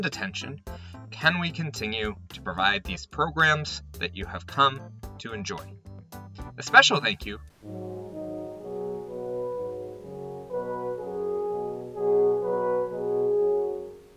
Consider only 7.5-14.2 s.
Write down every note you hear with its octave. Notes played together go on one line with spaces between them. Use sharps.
G#2 F#3
G#2 D#3 F#3 D#4
B2 F#3 G#4
B2 F#3 B4
G#2 F#3
F#2 C#3 F#3 G#4
B2 F#3 B4
F#2 F#3 G#4
B2 F#3
B2 F#3 G#4
B2 F#3 B4
B2 F#3 G#4
F#2 F#3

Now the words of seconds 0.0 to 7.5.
attention can we continue to provide these programs that you have come to enjoy. A special thank you